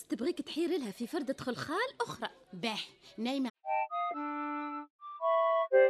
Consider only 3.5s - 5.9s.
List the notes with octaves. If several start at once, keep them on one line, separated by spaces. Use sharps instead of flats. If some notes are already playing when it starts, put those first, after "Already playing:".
D#5 G5 A5
F5 D#6
D4 E6
D6
E5 B5 C#6
G4 C5 D5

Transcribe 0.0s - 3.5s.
تبغيك تحيري لها في فردة خلخال أخرى. باه نايمة